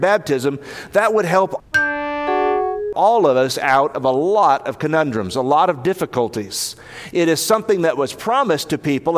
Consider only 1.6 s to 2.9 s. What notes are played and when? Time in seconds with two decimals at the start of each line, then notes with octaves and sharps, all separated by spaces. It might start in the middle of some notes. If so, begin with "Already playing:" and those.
1.74 D4 G6
2.27 F#4 G#4